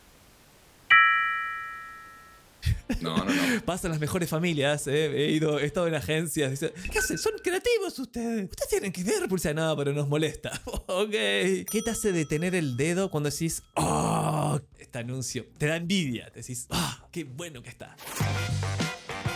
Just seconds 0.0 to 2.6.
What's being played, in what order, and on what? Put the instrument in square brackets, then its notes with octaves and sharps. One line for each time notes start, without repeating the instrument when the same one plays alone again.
[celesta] E6 G#6 A#6 B6 D7 F#7